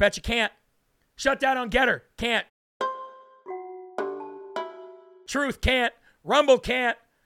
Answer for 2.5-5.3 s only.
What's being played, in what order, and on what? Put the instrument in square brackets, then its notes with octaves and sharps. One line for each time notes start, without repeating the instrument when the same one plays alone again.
[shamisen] C5
[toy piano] F4 F#4 F#5
[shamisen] D3 [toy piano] G4
[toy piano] A5
[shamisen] E4 [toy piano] F#4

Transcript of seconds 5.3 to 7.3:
Truth can't. Rumble can't.